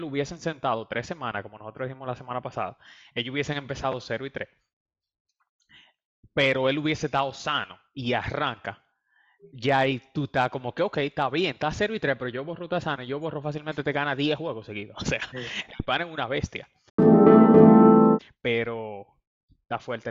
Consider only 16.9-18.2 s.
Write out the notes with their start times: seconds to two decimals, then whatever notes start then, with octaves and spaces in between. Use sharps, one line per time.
16.98 E3 G3 A3 C4 F4 A4
17.13 G#3
17.27 A3
17.40 A#3
17.54 E3 G3 A3 C4 F4 A4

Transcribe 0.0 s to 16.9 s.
lo hubiesen sentado tres semanas, como nosotros dijimos la semana pasada, ellos hubiesen empezado 0 y 3, pero él hubiese estado sano y arranca. Ya ahí tú estás como que, ok, está bien, está 0 y 3, pero yo borro está sano y yo borro fácilmente te gana 10 juegos seguidos. O sea, Sí. el pan es una bestia,